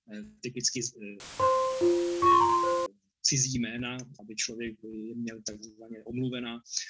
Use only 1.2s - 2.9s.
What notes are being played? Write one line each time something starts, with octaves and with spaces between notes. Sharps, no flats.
C5 C6
F4
F4 C#6
C6
A#5
C6
C5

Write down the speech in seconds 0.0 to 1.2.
typicky